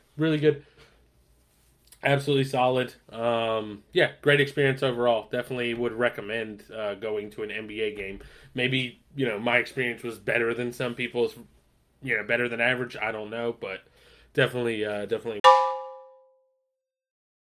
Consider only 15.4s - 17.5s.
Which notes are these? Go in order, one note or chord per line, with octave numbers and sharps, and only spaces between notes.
C5 G#5 B5 D6